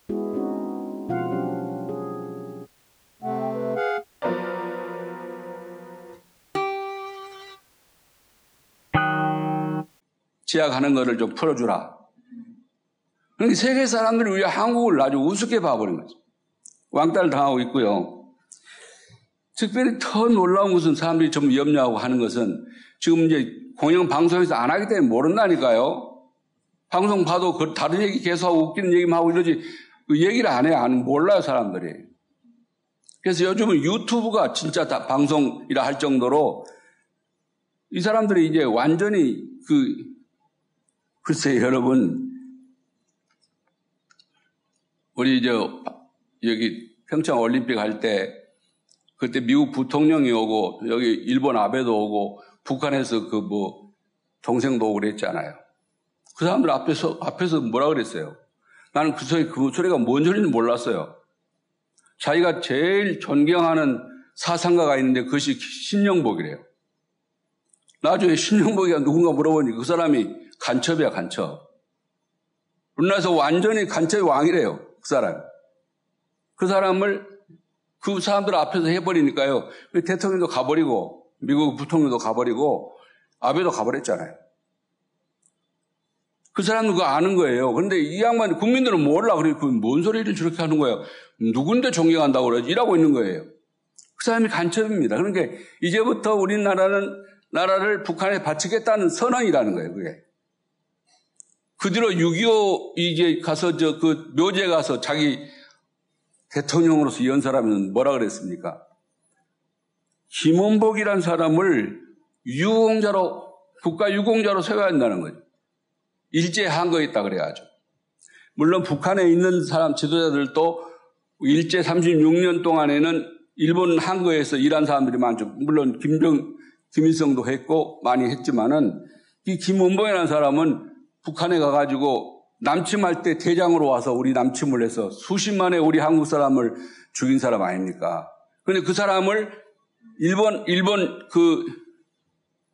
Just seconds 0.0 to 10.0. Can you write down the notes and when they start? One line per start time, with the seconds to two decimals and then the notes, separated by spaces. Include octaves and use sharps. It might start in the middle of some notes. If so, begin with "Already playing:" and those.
0.09 G#3 B3 E4 F#4 G#4
0.33 C4 C#4 D#4 F#4
1.09 B2 F3 F4 F5 F#5
1.32 F#3 C#4 D4 G4
1.89 G#4
3.22 C3 A3 F#5
3.41 G5
3.54 B4
3.76 G#4 F5 F#5
4.22 F3 F#3 B3 A#4 C5 D5
6.55 G4
8.95 D#3 F#3 G5 D#6 F#6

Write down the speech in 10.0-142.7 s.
제약하는 거를 좀 풀어주라. 그러니까 세계 사람들이 우리 한국을 아주 우습게 봐버린 거죠. 왕따를 당하고 있고요. 특별히 더 놀라운 것은 사람들이 좀 염려하고 하는 것은 지금 이제 공영 방송에서 안 하기 때문에 모른다니까요. 방송 봐도 그 다른 얘기 계속하고 웃기는 얘기만 하고 이러지 그 얘기를 안 해요. 안 몰라요 사람들이. 그래서 요즘은 유튜브가 진짜 다 방송이라 할 정도로 이 사람들이 이제 완전히 그 글쎄 여러분 우리 저 여기 평창 올림픽 할 때 그때 미국 부통령이 오고 여기 일본 아베도 오고 북한에서 그 뭐 동생도 오고 그랬잖아요. 그 사람들 앞에서 앞에서 뭐라 그랬어요? 나는 그 소리 그 소리가 뭔 소리는 몰랐어요. 자기가 제일 존경하는 사상가가 있는데 그것이 신영복이래요. 나중에 신영복이가 누군가 물어보니 그 사람이 간첩이야 간첩. 우리나라에서 완전히 간첩이 왕이래요. 그 사람. 그 사람을 그 사람들 앞에서 해버리니까요. 대통령도 가버리고 미국 부통령도 가버리고 아베도 가버렸잖아요. 그 사람은 그거 아는 거예요. 그런데 이 양반 국민들은 몰라. 그래, 그뭔 소리를 저렇게 하는 거예요. 누군데 존경한다고 그러지? 일하고 있는 거예요. 그 사람이 간첩입니다. 그러니까 이제부터 우리나라는 나라를 북한에 바치겠다는 선언이라는 거예요. 그게. 그 뒤로 6.25 이제 가서 저 그 묘지에 가서 자기 대통령으로서 연설하면 뭐라 그랬습니까? 김원복이란 사람을 유공자로 국가 유공자로 세워야 한다는 거죠. 일제 한거에 있다 그래야죠. 물론 북한에 있는 사람 지도자들도 일제 36년 동안에는 일본 한거에서 일한 사람들이 많죠. 물론 김정 김일성도 했고 많이 했지만은 이 김원봉이라는 사람은 북한에 가가지고 남침할 때 대장으로 와서 우리 남침을 해서 수십만의 우리 한국 사람을 죽인 사람 아닙니까? 근데 그 사람을 일본 일본 그